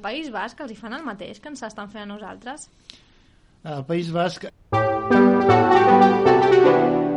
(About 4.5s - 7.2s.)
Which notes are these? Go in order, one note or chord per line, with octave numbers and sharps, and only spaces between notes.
A2 G4
G3 B3 G4
G4
A2 F#4 A4
F#4
G4
G3 B3
G4
C3 F#4 A4
G4
F#4
E3 B3 D4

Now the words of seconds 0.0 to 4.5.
País Basc els hi fan el mateix que ens estan fent a nosaltres? Al País Basc